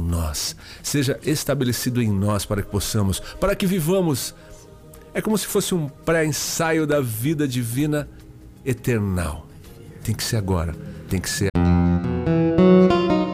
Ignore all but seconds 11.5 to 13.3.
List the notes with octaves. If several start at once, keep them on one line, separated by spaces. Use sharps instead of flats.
F2
B2
E3
F#3
F4
D#4